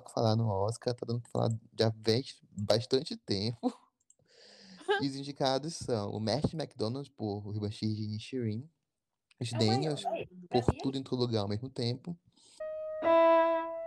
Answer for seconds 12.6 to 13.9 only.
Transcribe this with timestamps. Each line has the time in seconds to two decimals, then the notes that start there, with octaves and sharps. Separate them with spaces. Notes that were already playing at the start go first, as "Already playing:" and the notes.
Already playing: D#5
13.04 E4 E5